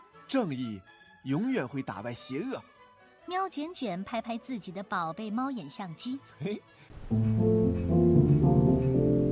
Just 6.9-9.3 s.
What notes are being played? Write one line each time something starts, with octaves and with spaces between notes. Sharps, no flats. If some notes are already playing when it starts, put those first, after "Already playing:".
A2
F3 A3
F2
E3 A#3 F4
D2
C3 F3 A#3
C3
F3 A3 D4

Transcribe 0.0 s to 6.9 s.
正义永远会打败邪恶。喵卷卷拍拍自己的宝贝猫眼相机，嘿，